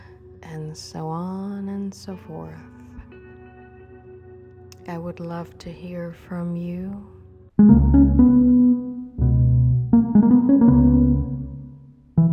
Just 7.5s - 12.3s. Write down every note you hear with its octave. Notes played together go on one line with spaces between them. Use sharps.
G#3
C#2 C#3 A#3
C#4
B3
C#2 B2
A#3
G#3
A#3
B3
C#4
A#3
C#2 C#3 B3
E3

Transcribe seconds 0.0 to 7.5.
and so on and so forth. I would love to hear from you.